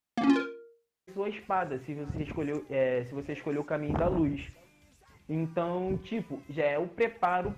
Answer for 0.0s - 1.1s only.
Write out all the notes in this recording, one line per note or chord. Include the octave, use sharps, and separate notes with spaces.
A#3
C#4
F4
A#4